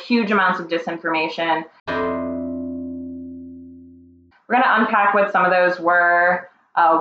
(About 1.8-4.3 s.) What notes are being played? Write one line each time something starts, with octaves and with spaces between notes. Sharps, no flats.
F2 D4 E4 C5 D#5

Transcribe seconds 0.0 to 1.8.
huge amounts of disinformation.